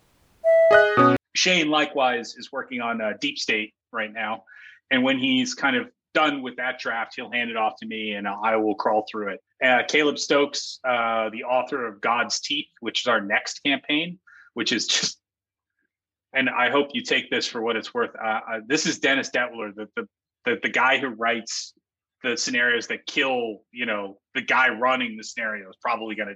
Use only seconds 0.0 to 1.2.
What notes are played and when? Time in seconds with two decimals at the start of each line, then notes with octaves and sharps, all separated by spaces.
0.44 E5
0.71 G#4 D#5 F#6
0.97 B2 C#4 D#6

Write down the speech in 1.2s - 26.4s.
Shane likewise is working on uh, Deep State right now, and when he's kind of done with that draft, he'll hand it off to me, and I will crawl through it. Uh, Caleb Stokes, uh, the author of God's Teeth, which is our next campaign, which is just, and I hope you take this for what it's worth. Uh, uh this is Dennis Detwiller, the, the the the guy who writes the scenarios that kill, you know, the guy running the scenario is probably going to